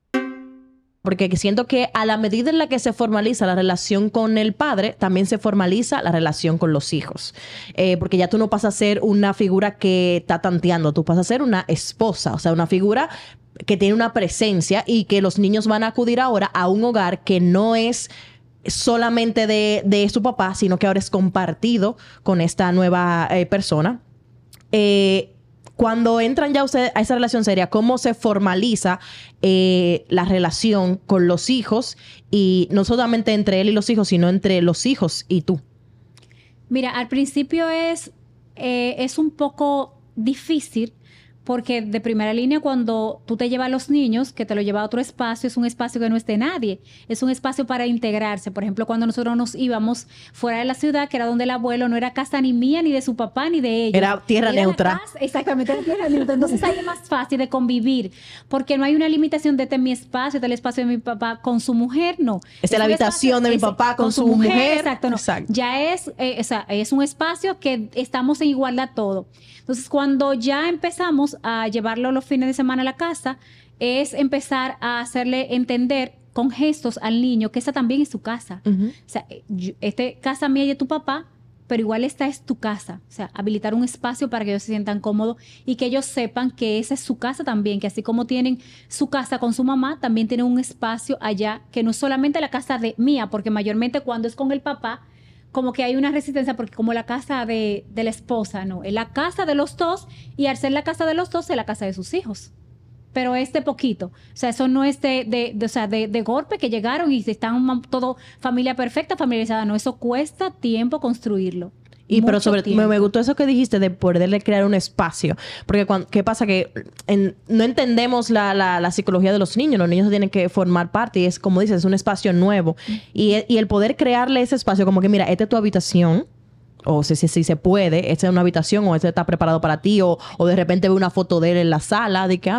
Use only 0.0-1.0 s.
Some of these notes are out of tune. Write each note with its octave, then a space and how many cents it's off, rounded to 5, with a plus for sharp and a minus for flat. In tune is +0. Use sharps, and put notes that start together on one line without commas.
C4 +0 G4 -40